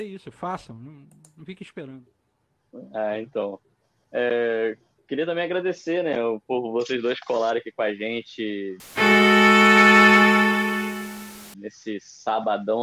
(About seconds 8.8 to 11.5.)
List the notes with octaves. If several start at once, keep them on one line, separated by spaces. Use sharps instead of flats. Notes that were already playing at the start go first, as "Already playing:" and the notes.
G#3 F#4 A4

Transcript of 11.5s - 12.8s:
nesse sabadão